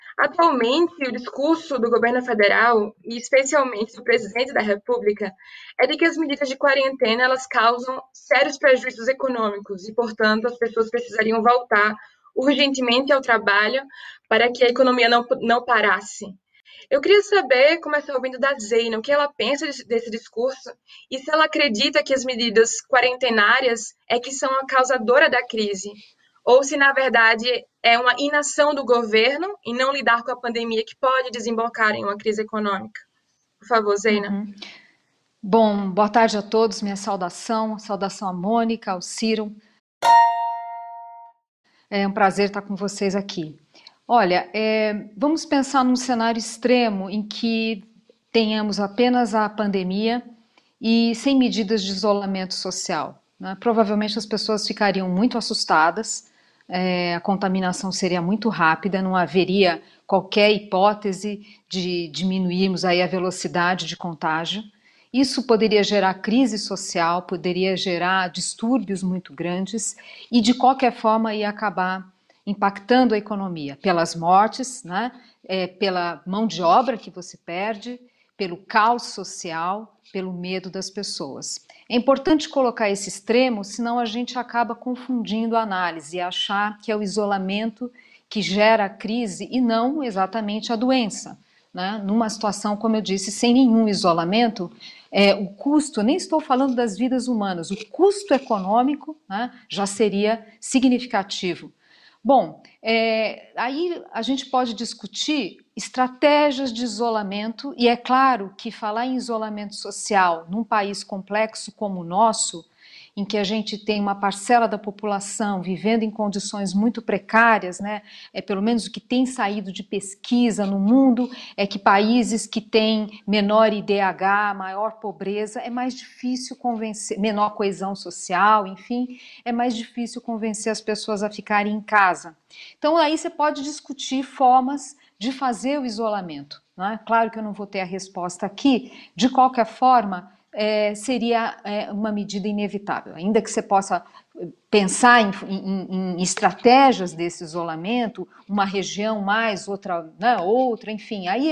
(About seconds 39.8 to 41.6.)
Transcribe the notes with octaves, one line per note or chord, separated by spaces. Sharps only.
F5 A#5